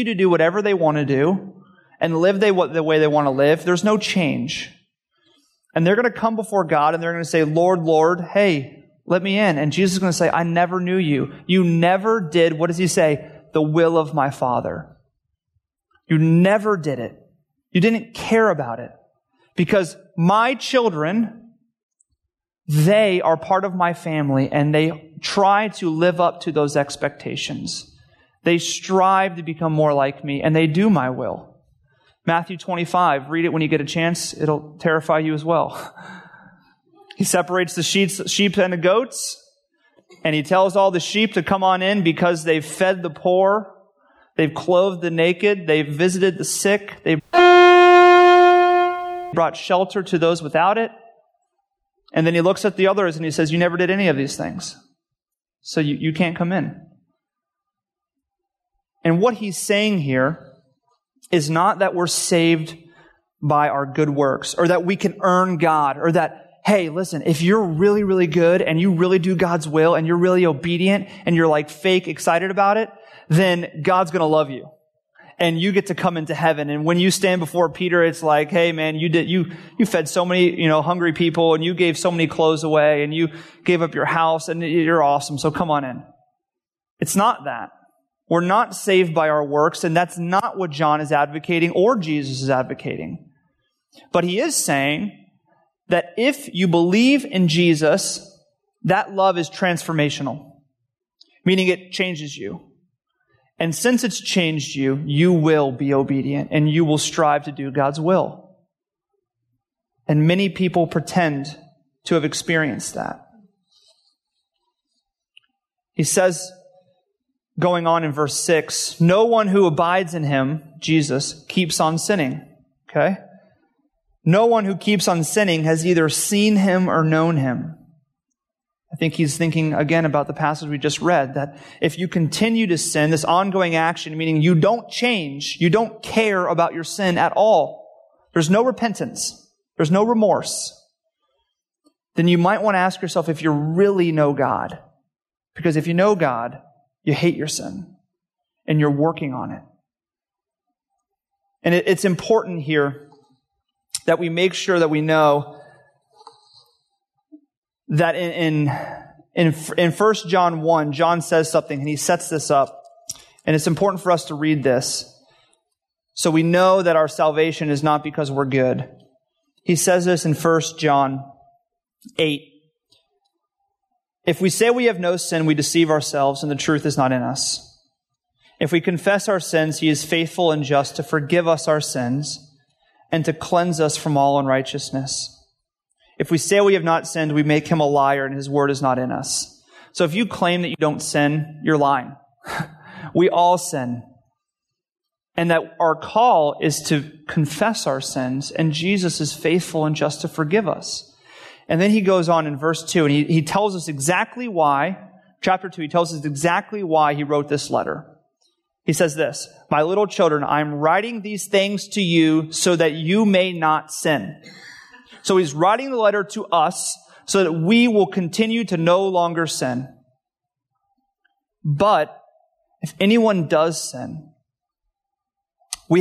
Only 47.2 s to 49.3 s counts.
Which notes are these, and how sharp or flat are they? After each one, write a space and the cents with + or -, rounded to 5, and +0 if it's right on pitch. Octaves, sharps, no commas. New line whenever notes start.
F4 +30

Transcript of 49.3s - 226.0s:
brought shelter to those without it. And then he looks at the others and he says, You never did any of these things. So you, you can't come in. And what he's saying here is not that we're saved by our good works or that we can earn God or that hey, listen, if you're really, really good and you really do God's will and you're really obedient and you're like fake excited about it, then God's going to love you. And you get to come into heaven. And when you stand before Peter, it's like, hey man, you did, you, you fed so many, you know, hungry people and you gave so many clothes away and you gave up your house and you're awesome. So come on in. It's not that. We're not saved by our works, and that's not what John is advocating or Jesus is advocating. But he is saying that if you believe in Jesus, that love is transformational, meaning it changes you. And since it's changed you, you will be obedient and you will strive to do God's will. And many people pretend to have experienced that. He says, going on in verse 6, no one who abides in him, Jesus, keeps on sinning. Okay? No one who keeps on sinning has either seen him or known him. I think he's thinking again about the passage we just read that if you continue to sin, this ongoing action, meaning you don't change, you don't care about your sin at all, there's no repentance, there's no remorse, then you might want to ask yourself if you really know God. Because if you know God, you hate your sin and you're working on it. And it, it's important here that we make sure that we know that in, in, in, in 1 John 1, John says something and he sets this up. And it's important for us to read this. So we know that our salvation is not because we're good. He says this in 1 John 8. If we say we have no sin, we deceive ourselves and the truth is not in us. If we confess our sins, he is faithful and just to forgive us our sins and to cleanse us from all unrighteousness. If we say we have not sinned, we make him a liar and his word is not in us. So if you claim that you don't sin, you're lying. we all sin. And that our call is to confess our sins, and Jesus is faithful and just to forgive us. And then he goes on in verse 2, and he, he tells us exactly why, chapter 2, he tells us exactly why he wrote this letter. He says this, My little children, I'm writing these things to you so that you may not sin. So he's writing the letter to us so that we will continue to no longer sin. But if anyone does sin, we